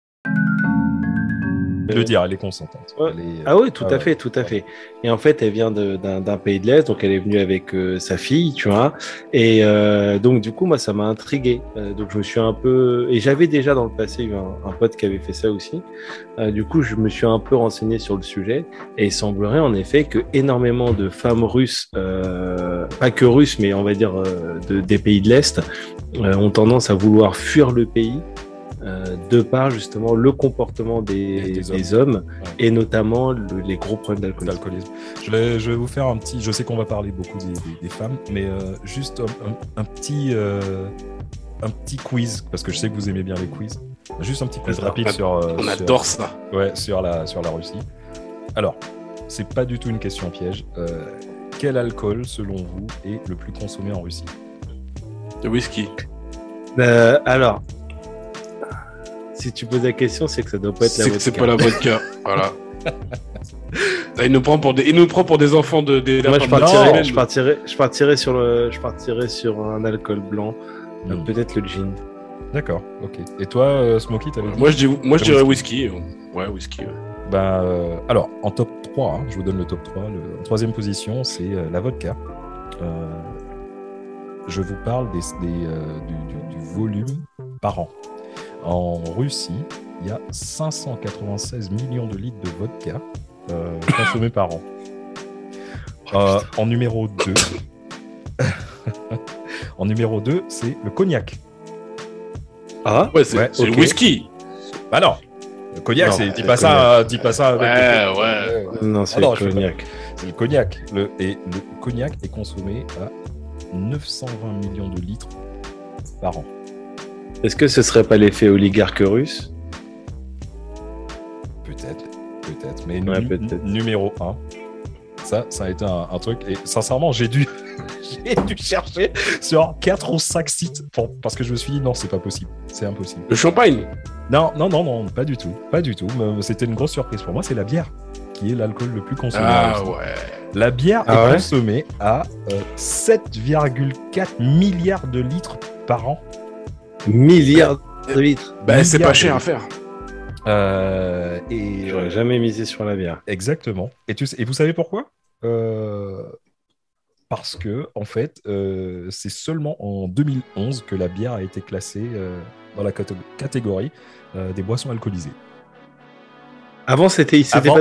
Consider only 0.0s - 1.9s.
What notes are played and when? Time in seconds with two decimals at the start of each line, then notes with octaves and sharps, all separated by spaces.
0.25 C#3 E3 G#3 C4 G6
0.36 F#6
0.47 F6
0.58 F#6
0.64 E2 C3 F3 A3 C#4
1.03 A2 F3 A3 G#6
1.16 G6
1.29 G#6
1.42 F#2 C#3 F#3 A#3 C#4 G6